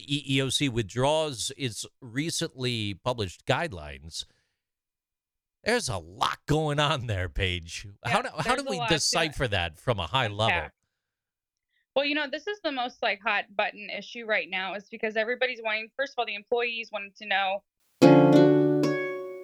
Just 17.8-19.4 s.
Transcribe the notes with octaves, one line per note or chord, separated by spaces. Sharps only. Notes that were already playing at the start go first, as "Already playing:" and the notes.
D3 F3 C#4
D4 F#4
C#5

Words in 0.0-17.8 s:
EEOC withdraws its recently published guidelines. There's a lot going on there, Paige. how do, how do we lot to it. decipher that from a high level? Yeah. Well, you know, this is the most like hot button issue right now is because everybody's wanting first of all, the employees wanted to know,